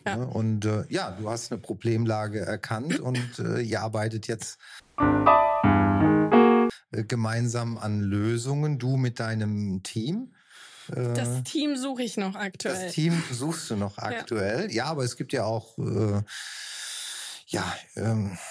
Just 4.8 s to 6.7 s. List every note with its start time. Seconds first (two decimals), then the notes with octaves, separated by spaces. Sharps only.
4.98 G#1 D4 D6
5.26 D5 E5 A5 B5 D6 D#6
5.64 E2 G2
6.00 D#3 G#3
6.32 A#3 F#4 G#4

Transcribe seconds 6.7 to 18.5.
äh, gemeinsam an Lösungen, du mit deinem Team. Äh, das Team suche ich noch aktuell. Das Team suchst du noch aktuell. Ja, ja aber es gibt ja auch äh, ja, ähm,